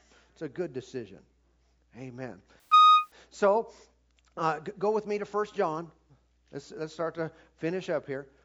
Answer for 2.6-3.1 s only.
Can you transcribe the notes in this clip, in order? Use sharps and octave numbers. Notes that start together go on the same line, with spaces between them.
D#6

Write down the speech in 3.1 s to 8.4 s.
So, uh, go with me to 1 John. Let's, let's start to finish up here.